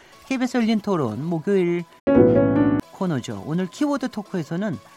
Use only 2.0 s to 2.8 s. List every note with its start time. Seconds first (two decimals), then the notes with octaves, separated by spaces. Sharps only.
2.07 C#4
2.15 B1 A2 E3 B3
2.35 C#4
2.56 D4